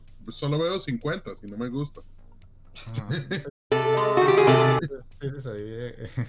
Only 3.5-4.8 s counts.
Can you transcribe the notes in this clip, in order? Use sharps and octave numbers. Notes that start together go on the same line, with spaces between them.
C3 A4
G#3
D#3 F#4
G4
G#4
C3 A4